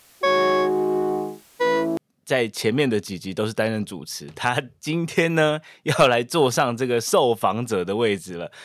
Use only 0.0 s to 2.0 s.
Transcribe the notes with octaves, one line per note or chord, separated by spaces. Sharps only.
D#3 G#3 D#4 F#4 C#5
E3 A3 C#4 E4 B4